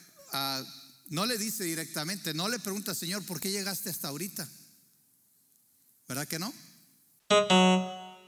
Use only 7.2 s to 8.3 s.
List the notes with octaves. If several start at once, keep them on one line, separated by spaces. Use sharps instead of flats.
G#3
F#3